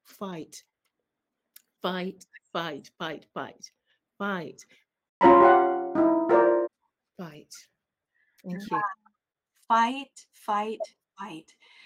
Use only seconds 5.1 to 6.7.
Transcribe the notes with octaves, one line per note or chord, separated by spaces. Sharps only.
C#4 F4 C#5 A#5 B5
G4 F5 F#5
D#4 E4
F4 A#4 C5 D5